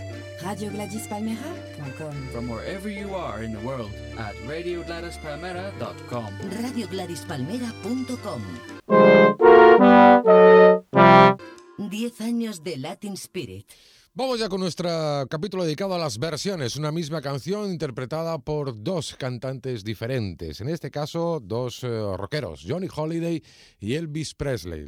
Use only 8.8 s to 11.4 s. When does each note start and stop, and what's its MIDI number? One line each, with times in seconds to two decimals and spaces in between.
8.90 9.28 50
8.90 9.28 53
8.90 9.28 55
8.90 9.28 56
8.90 9.28 72
9.41 9.74 58
9.41 9.74 65
9.41 9.74 66
9.41 9.74 69
9.41 9.74 70
9.79 10.16 55
9.79 10.16 59
10.26 10.73 54
10.26 10.73 69
10.26 10.73 75
10.95 11.27 48
10.95 11.27 53
10.95 11.27 55